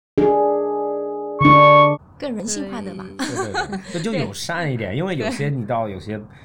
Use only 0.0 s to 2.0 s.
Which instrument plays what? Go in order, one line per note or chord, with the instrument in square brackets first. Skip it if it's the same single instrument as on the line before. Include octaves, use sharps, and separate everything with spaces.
[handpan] D4 G#4
[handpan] D3 D4 [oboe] C#6